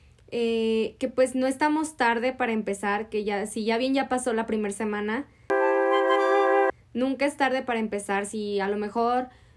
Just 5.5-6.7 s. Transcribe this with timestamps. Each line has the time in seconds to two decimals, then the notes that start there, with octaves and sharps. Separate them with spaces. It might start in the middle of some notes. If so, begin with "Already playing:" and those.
Already playing: E4 G4 C5
5.62 A5
5.91 C6
6.08 C6
6.18 D6